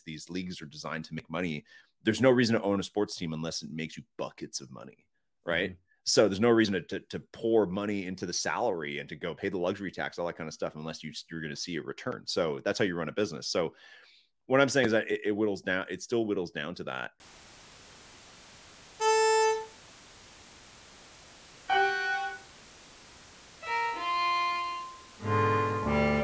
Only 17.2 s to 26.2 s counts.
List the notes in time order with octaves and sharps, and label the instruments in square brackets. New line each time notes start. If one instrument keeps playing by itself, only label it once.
[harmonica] A4
[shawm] F#4 [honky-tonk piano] G4 G5
[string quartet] A#4 E5
F4
G#2 B2 D3 F4
D2 G3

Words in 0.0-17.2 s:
These leagues are designed to make money. There's no reason to own a sports team unless it makes you buckets of money, right? Mhm. So there's no reason to, to, to pour money into the salary and to go pay the luxury tax, all that kind of stuff, unless you, you're going to see a return. So that's how you run a business. So what I'm saying is that it, it whittles down, it still whittles down to that,